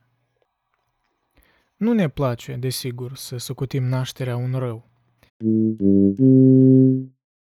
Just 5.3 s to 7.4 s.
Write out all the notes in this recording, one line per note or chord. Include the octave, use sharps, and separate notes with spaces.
A2
G2
C3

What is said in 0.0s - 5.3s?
Nu ne place, desigur, să socotim nașterea un rău.